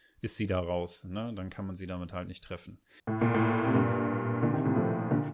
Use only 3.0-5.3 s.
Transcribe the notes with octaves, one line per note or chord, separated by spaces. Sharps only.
A2
A#2
A2
C3
G2 A#2
A#2 D3
C3 D#3
A2 C3
F3 A3
A#2 D3